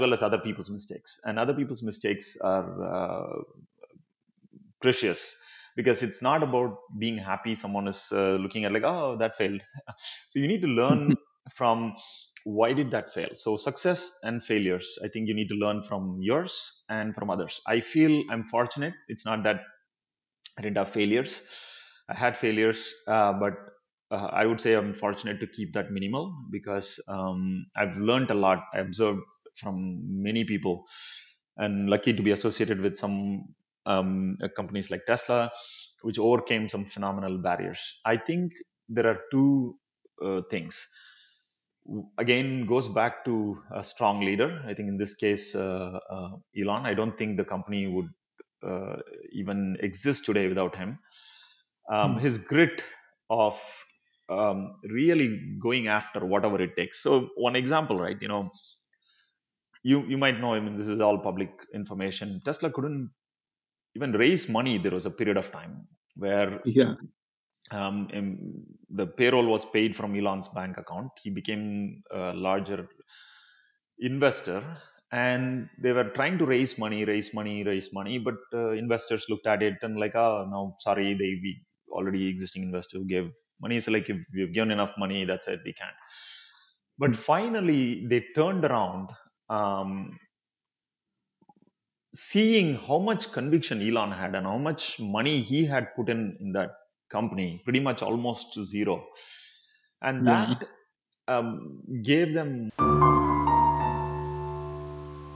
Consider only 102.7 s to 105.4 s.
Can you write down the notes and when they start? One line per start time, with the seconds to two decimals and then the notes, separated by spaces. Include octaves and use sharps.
102.79 D2 D3 D6
103.01 C6
103.24 B5
103.47 A#5
103.80 A5